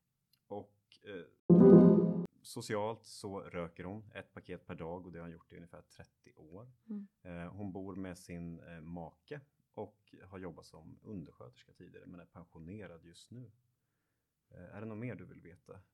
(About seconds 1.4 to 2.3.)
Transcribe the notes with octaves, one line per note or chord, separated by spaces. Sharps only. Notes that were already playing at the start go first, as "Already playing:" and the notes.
F3 G#3
G3 B3
F3 G#3